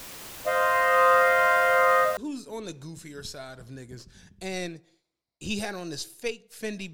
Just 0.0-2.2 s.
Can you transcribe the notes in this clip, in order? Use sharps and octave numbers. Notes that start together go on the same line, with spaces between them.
C5 D#5 F5